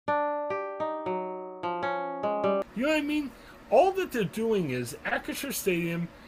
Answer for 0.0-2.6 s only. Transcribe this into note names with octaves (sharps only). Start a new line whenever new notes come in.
D4
G4
D#4
F#3
F3
C#4
G#3
G3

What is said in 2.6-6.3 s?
You know what I mean? All that they're doing is Acrisure Stadium.